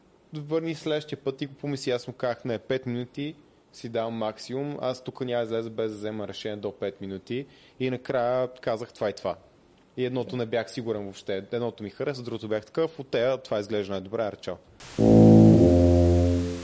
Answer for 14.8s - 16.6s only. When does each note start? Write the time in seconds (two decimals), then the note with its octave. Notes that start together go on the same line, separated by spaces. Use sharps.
14.98 A1
15.53 F2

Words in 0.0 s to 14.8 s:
върни следващия път и го помисли. Аз му казах, не, 5 минути си давам максимум, аз тук няма да излезе без да взема решение до 5 минути и накрая казах това и това. И едното не бях сигурен въобще. Едното ми хареса, другото бях такъв, от тея това изглежда най-добре, речал.